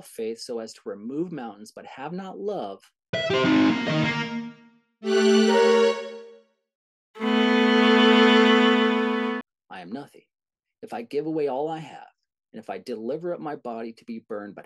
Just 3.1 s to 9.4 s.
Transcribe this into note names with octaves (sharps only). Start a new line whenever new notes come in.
E5
G4 C5
C4 D#4
A#3
D#3 D#5
A#3
A3 G4 F#6
A#4 C#5
A3 B3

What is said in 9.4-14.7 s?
I am nothing. If I give away all I have, and if I deliver up my body to be burned, but